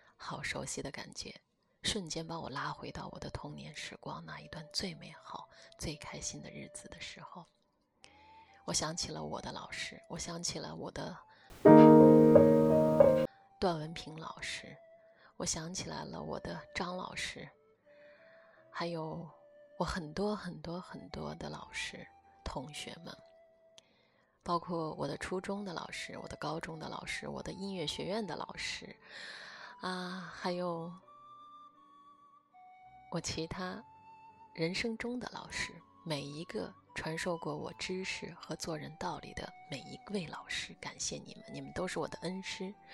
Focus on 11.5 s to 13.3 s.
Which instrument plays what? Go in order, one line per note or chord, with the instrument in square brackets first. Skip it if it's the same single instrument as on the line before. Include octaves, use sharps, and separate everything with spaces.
[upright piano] D#3 A#3 D#4 [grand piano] G#4
[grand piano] C5
C#5
D#5
C#5
C5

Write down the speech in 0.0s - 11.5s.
好熟悉的感觉，瞬间把我拉回到我的童年时光那一段最美好、最开心的日子的时候，我想起了我的老师，我想起了我的。